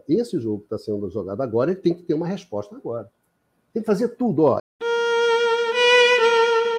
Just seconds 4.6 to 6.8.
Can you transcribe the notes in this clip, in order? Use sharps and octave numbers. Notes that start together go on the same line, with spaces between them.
A#4
B4
A#4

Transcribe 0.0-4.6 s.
Esse jogo está sendo jogado agora, ele tem que ter uma resposta agora. Tem que fazer tudo, ó.